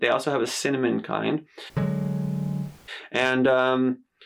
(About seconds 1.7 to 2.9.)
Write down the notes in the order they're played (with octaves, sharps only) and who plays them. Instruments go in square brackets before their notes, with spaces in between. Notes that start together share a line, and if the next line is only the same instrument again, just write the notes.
[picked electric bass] D3 F#3 G#3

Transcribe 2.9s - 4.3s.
And um,